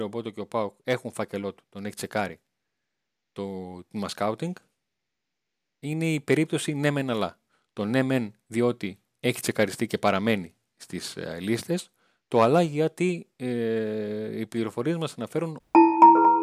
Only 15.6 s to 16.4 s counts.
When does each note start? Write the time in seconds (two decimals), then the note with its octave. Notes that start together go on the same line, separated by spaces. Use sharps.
15.75 E4 A5
16.02 A#5
16.15 G#4 B4
16.25 A#5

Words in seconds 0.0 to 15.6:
ο Μπότο και ο Πάοκ έχουν φάκελό του, τον έχει τσεκάρει το τμήμα σκάουτινγκ. Είναι η περίπτωση ναι μεν αλλά. Το ναι μεν διότι έχει τσεκαριστεί και παραμένει στις ε, λίστες. Το αλλά γιατί ε, οι πληροφορίες μας αναφέρουν